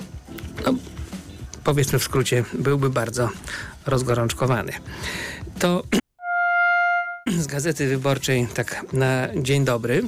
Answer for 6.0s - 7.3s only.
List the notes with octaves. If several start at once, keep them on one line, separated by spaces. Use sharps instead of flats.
F5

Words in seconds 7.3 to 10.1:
z Gazety Wyborczej tak na dzień dobry.